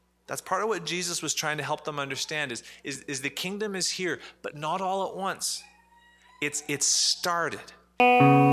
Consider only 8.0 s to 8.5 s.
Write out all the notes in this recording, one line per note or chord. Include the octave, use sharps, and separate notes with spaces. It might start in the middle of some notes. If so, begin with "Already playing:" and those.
Already playing: B3
C#3